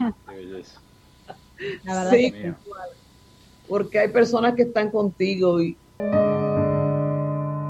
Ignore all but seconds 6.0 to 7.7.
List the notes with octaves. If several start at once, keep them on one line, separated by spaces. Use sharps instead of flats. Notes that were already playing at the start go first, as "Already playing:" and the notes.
Already playing: G#3 D5
D3 D#5
D3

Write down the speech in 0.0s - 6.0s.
Qué belleza. La verdad Sí, que porque hay personas que están contigo y,